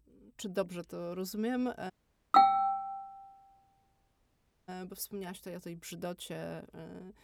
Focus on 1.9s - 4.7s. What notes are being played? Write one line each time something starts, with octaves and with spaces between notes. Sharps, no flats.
G5 E6